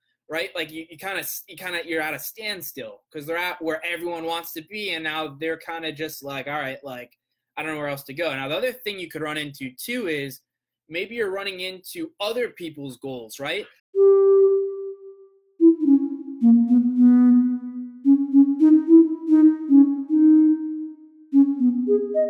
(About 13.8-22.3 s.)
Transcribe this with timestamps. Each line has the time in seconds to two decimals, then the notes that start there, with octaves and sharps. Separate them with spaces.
13.96 G4
15.60 E4
15.81 D#4
15.86 C#4
16.42 A#3
16.68 B3
16.97 B3
18.05 C#4
18.32 C#4
18.60 D#4
18.88 E4
19.28 D#4
19.69 C#4
20.10 D#4
21.33 C#4
21.60 B3
21.88 G#4
22.15 D#5